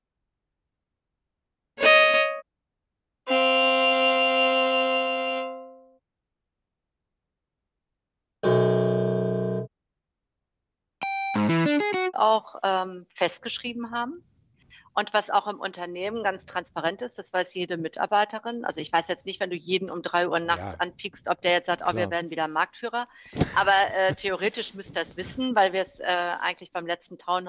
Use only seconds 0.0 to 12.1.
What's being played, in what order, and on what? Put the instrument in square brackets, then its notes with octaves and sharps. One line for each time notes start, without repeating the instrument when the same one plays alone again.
[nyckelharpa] C#5 D#5
[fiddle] C4 F5
[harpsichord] B1 F#2
[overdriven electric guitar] G5
G#2
E3
D4
G#4
F#4